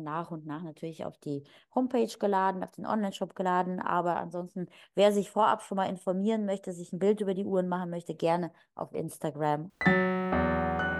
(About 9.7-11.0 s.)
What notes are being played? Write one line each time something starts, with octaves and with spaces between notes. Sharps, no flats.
B6
F#3 A6
E2
F#6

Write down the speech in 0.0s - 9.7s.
nach und nach natürlich auf die Homepage geladen, auf den Online-Shop geladen. Aber ansonsten, wer sich vorab schon mal informieren möchte, sich ein Bild über die Uhren machen möchte, gerne auf Instagram